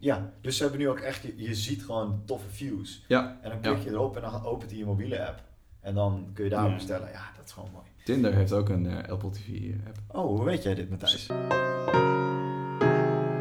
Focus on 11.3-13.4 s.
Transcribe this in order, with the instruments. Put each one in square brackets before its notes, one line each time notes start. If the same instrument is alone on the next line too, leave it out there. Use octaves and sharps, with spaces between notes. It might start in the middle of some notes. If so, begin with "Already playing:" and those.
Already playing: [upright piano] C3 F#3 D#5
C5
C5
C#3 F#3 A#4
C3 D#3 F#3 G#4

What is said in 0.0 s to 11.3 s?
Ja, dus ze hebben nu ook echt, je, je ziet gewoon toffe views. Ja, En dan klik Ja. je erop en dan opent hij je mobiele app. En dan kun je daar Ja. bestellen. Ja, dat is gewoon mooi. Tinder heeft ook een eh, Apple TV app. Oh, hoe weet jij dit, Matthijs?